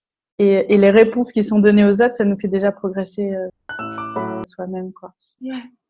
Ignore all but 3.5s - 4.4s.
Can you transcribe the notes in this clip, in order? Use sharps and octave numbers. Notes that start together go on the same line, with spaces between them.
F#6
A1 E6
D6
A2 F#3 B5